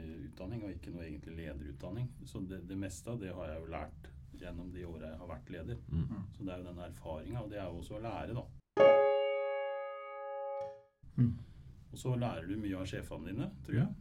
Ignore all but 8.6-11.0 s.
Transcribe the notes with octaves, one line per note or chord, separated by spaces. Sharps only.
G#4 C#5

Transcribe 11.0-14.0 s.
Mm. Og så lærer du mye av sjefene dine, tror jeg.